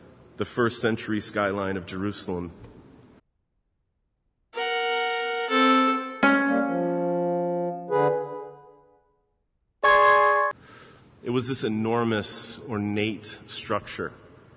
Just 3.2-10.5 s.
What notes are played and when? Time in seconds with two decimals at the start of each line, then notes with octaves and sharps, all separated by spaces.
4.54 A#4 F#5
5.49 C4 A4
6.23 C#4
6.47 G3 A#3
6.67 F3
7.90 D3 G#4 B4
9.84 G#4 D5 C6 C#6 G#6